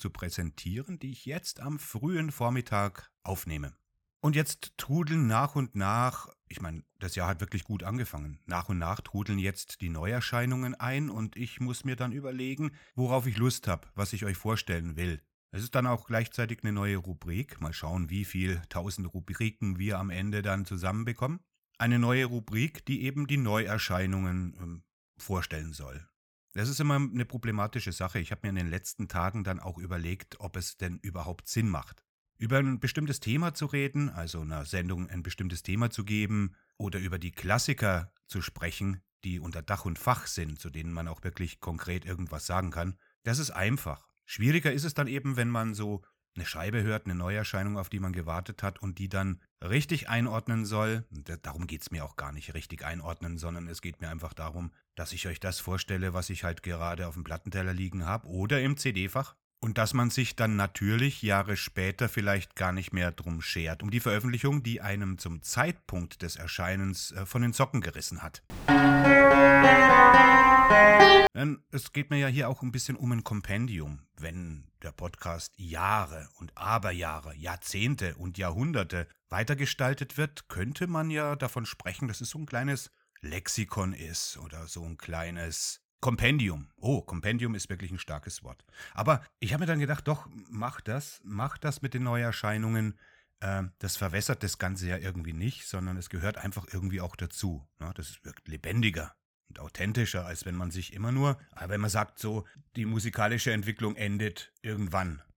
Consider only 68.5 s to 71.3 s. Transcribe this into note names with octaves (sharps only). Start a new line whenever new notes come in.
C#3
C#4
C#3
C4
B3
C4
G#3
G4